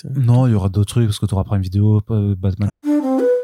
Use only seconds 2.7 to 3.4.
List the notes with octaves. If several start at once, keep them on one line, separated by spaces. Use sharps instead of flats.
D4
C4
B4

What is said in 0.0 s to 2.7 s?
euh. Non, il y aura d'autres trucs parce que tu auras Prime Video, euh, Batman.